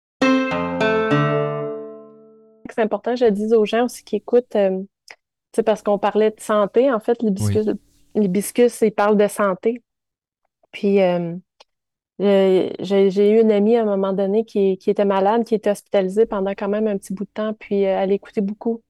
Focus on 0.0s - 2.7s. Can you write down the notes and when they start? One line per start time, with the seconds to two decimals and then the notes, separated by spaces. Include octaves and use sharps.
0.21 C4 C5
0.51 F2
0.80 A3
1.11 D3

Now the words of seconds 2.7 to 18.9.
que c'est important, je le dis aux gens aussi qui écoutent, c'est euh, parce qu'on parlait de santé, en fait, l'hibiscus, l'hibiscus, il parle de santé. Puis, euh, j'ai eu une amie à un moment donné qui, qui, était malade, qui était hospitalisée pendant quand même un petit bout de temps, puis euh, elle écoutait beaucoup